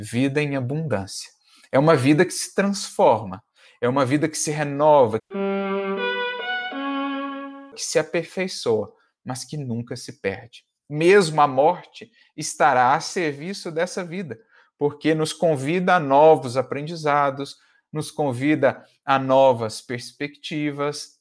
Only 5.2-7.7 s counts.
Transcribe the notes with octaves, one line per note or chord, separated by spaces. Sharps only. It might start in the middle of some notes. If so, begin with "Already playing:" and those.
G3
B4
F#5
C#4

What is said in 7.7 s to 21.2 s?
que se aperfeiçoa, mas que nunca se perde. Mesmo a morte estará a serviço dessa vida, porque nos convida a novos aprendizados, nos convida a novas perspectivas.